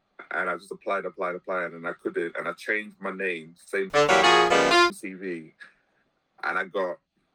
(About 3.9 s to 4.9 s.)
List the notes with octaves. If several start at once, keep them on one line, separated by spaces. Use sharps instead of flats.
D3
E3 F#3 G3 A#3 G4 C#5
A#2 F3 F#4 G#4
C#3 F3 G3 G#3 A#3 B3
F4